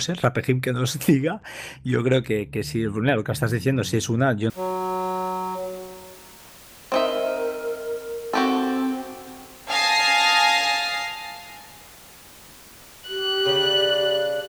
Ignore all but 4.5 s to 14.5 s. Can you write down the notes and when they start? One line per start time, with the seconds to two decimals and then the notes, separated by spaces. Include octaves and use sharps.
4.56 F#3
6.92 C4 D#4 A#4 E5
8.33 C4 F#4 G4 A4
9.69 F5 G#5 A5 D#6 A#6 C7
13.08 G4 F#6
13.45 C#3 D4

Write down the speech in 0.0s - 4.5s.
sé, Rapejim que nos diga. Yo creo que, que si lo que estás diciendo, si es una, yo